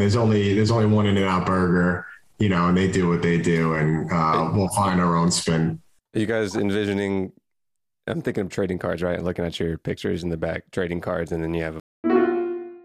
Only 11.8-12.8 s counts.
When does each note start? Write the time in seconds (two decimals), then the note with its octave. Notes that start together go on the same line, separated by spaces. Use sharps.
12.04 E4
12.10 F#4
12.15 F4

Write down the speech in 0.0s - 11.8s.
there's only there's only one In and Out burger, you know, and they do what they do, and uh, we'll find our own spin. Are you guys envisioning? I'm thinking of trading cards, right? Looking at your pictures in the back, trading cards, and then you have a